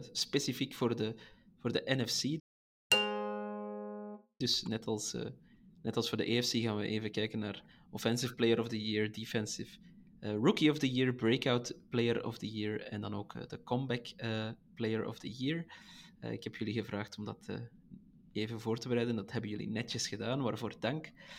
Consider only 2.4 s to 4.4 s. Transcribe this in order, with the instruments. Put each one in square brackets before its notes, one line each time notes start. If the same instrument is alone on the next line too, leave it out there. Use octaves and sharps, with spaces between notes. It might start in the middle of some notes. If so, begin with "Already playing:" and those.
[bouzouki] G#3 C5 [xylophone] F7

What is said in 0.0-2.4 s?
specifiek voor de, voor de NFC.